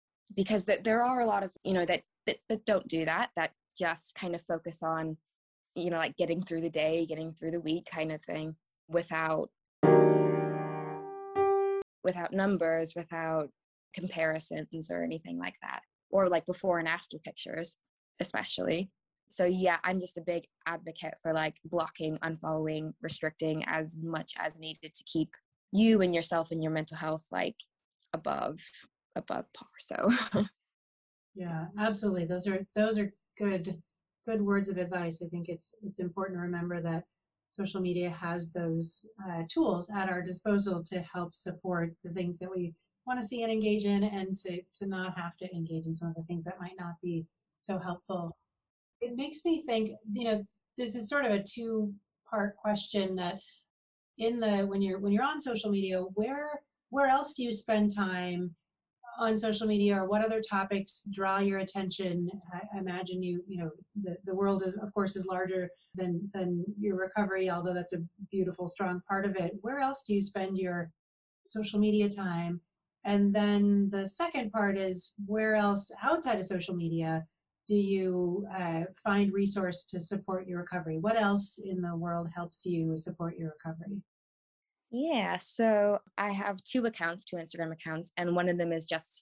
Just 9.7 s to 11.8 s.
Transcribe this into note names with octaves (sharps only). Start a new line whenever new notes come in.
D#3 F#3 A#3 D4 G4
G4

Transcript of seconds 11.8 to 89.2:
without numbers without comparisons or anything like that or like before and after pictures especially. So yeah i'm just a big advocate for like blocking unfollowing restricting as much as needed to keep you and yourself and your mental health like above above par so yeah absolutely. Those are those are good good words of advice. I think it's it's important to remember that social media has those uh, tools at our disposal to help support the things that we want to see and engage in and to to not have to engage in some of the things that might not be so helpful. It makes me think, you know, this is sort of a two part question that in the when you're when you're on social media, where where else do you spend time on social media or what other topics draw your attention? I imagine you you know the, the world of course is larger than than your recovery although that's a beautiful strong part of it. Where else do you spend your social media time? And then the second part is where else outside of social media do you uh, find resource to support your recovery? What else in the world helps you support your recovery yeah, so I have two accounts, two Instagram accounts, and one of them is just